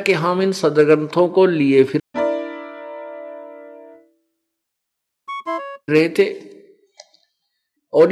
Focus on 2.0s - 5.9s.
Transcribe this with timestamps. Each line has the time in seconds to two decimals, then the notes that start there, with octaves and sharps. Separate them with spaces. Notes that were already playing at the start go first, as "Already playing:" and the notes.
2.14 D4 E4 A#4 D5
5.28 C#6
5.47 E4 C6
5.58 C#5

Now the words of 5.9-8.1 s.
रहे थे। और